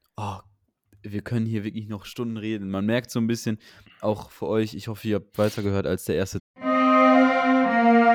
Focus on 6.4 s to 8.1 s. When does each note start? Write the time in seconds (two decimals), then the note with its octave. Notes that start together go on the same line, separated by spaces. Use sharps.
6.64 C4 D#5
7.15 F5
7.67 A#3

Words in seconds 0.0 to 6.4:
oh, wir können hier wirklich noch Stunden reden. Man merkt so ein bisschen, auch für euch, ich hoffe, ihr habt weitergehört als der erste